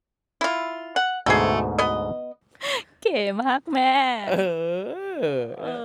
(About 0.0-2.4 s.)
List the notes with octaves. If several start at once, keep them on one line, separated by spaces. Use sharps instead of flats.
E4 F4
F#5
D2 G#2 B2 A3 G#4
B3 D#5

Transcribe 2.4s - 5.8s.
เก๋มากแม่ๆเออเอ